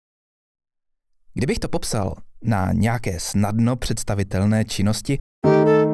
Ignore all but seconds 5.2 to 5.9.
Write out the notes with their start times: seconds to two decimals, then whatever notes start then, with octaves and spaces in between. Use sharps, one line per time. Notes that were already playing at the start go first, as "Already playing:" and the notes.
5.44 D#3 A3 D#4 G4
5.65 A4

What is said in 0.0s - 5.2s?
Kdybych to popsal na nějaké snadno představitelné činnosti.